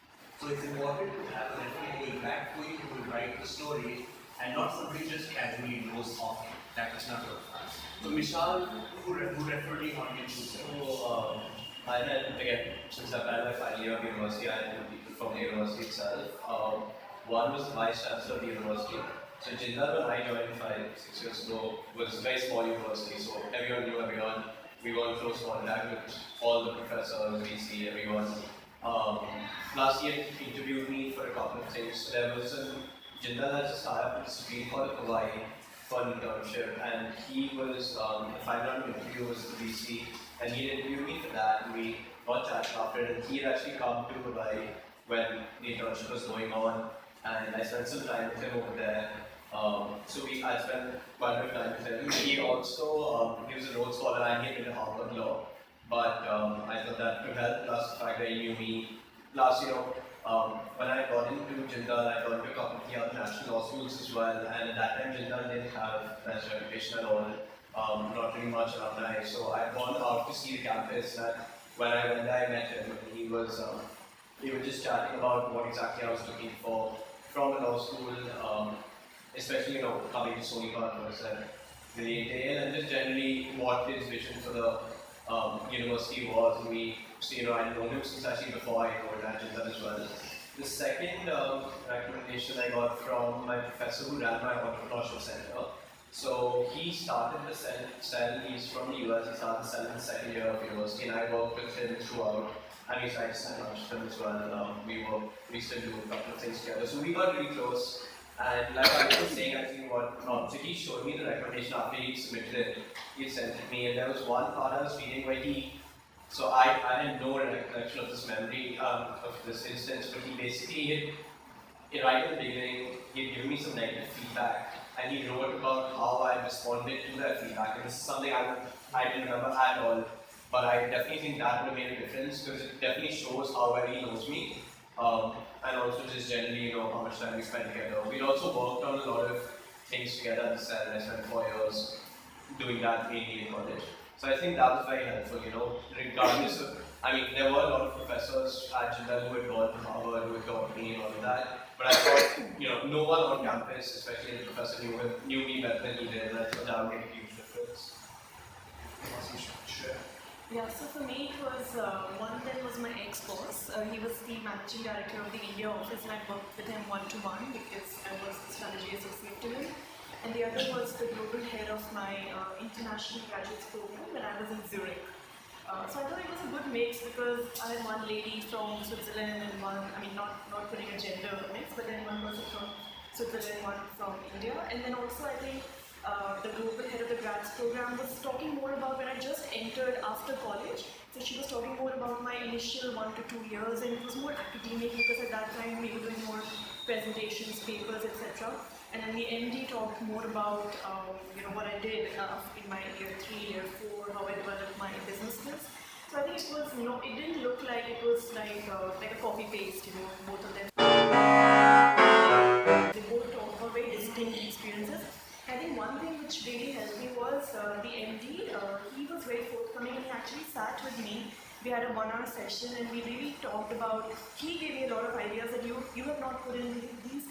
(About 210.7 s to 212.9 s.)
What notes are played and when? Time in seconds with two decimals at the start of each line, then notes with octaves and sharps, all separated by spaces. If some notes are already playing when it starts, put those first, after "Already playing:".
210.78 E2 A#2 D3 G#4 D5
211.11 C#3 G#3 B3
211.97 F#3 G#3 A3 C4 G#4 C#5
212.28 B2
212.65 G2 E3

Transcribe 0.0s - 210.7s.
So it's important to have a referee back for you, who will write the story, and not somebody just casually goes off. That is not good. So Vishal, who, re- who referred you on your? So, um, I had, again, since I've had my final year of university, I had people from the university itself. Um, one was the vice chancellor of the university. So Jindal, when I joined five, six years ago, was a very small university, so everyone knew everyone. We were in close contact with all the professors, VC, everyone. Um, last year, he interviewed me for a couple of things. So there was a, Jindal has a startup in Spain called Hawaii for an internship, and he was, um, the final round interview was the VC, and he interviewed me for that, we got chatting after and he had actually come to Hawaii when the internship was going on, and I spent some time with him over there. Um, so we, I spent quite a bit of time with him. He also, um, he was a Rhodes Scholar and he did Harvard Law, but um, I thought that could help. Plus the fact that he knew me. Plus, you know, um, when I got into Jindal, I got into a couple of the other national law schools as well. And at that time, Jindal didn't have as reputation at all. Um, not really much alumni. So I'd gone out to see the campus. And when I went there, I met him. and He was um, we just chatting about what exactly I was looking for from a law school, um, especially you know coming to Sonipat was uh, really entail, and just generally what his vision for the um, university was. And we, you know, I'd known him since actually before I at Jindal as well. The second um, recommendation I got from my professor who ran my entrepreneurship center. So he started the cell, he's from the US, he started the cell in the second year of university, and I worked with him throughout. And to sign on to him as well. Um, we were, we still do a couple of things together. So we got really close. And like I was saying, I think what um, so he showed me the recommendation after he submitted it. He sent it me, and there was one part I was reading where he. So I, I had no recollection of this memory um, of this instance, but he basically had, you right at the beginning, he had given me some negative feedback, and he wrote about how I responded to that feedback. And this is something I, I didn't remember at all, but I definitely think that would have made a difference because it definitely shows how well he knows me. Um, and also just generally, you know, how much time we spend together. We also worked on a lot of things together at the cell. I spent four years doing that mainly in college. So I think that was very helpful, you know, regardless of, I mean, there were a lot of professors at Jindal who had gone to Harvard, who had taught me and all of that. But I thought, you know, no one on campus, especially the professor knew, knew me better than he did, and I that would make a huge difference. Sure. Yeah, so for me it was uh, one then was my ex-boss. Uh, he was the managing director of the India office and I worked with him one-to-one because I was the strategy associate to him. And the other was the global head of my uh, international graduates program when I was in Zurich. Uh, so I thought it was a good mix because I had one lady from Switzerland and one, I mean not, not putting a gender mix, but then one person from Switzerland, one from India. And then also I think uh, the global head of the grads program was talking more about when I just entered after college. So she was talking more about my initial one to two years, and it was more academic because at that time we were doing more presentations, papers, etc. And then the MD talked more about um, you know what I did uh, in my year three, year four, how I developed my business skills. So I think it was, you know, it didn't look like it was like uh, like a copy paste, you know, both of them.